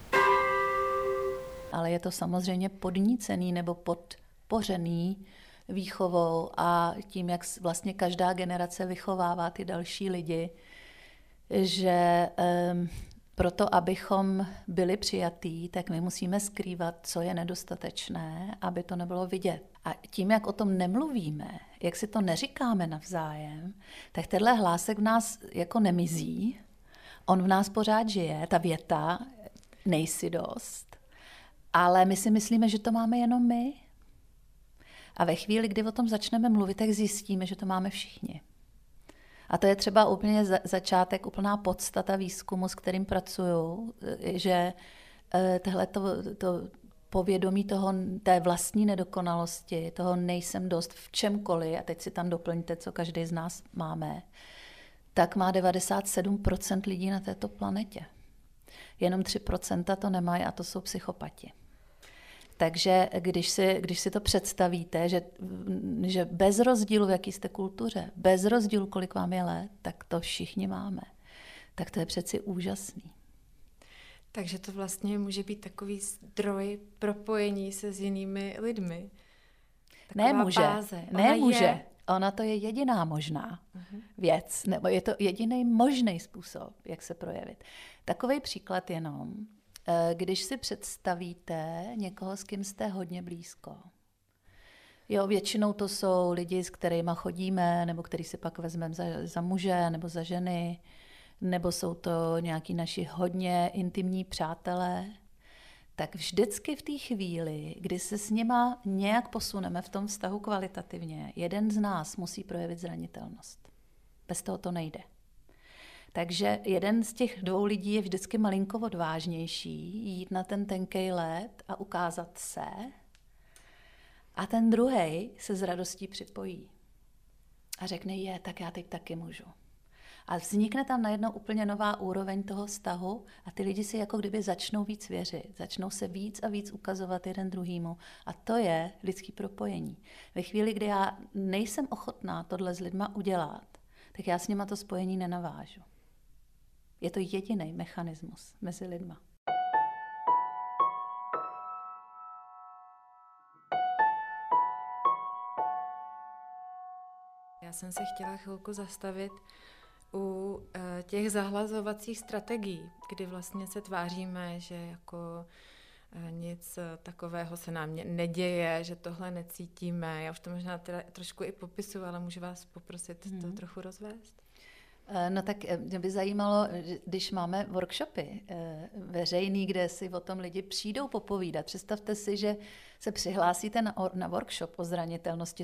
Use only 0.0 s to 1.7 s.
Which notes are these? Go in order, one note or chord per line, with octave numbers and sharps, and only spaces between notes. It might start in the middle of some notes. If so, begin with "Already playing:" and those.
G4 C5 B5